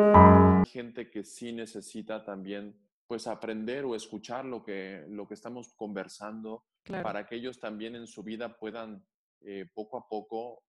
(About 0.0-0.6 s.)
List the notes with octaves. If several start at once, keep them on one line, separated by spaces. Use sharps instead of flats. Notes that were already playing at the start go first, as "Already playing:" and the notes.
Already playing: G#3
F#2 B5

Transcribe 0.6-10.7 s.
gente que sí necesita también pues aprender o escuchar lo que, lo que estamos conversando para que ellos también en su vida puedan eh, poco a poco,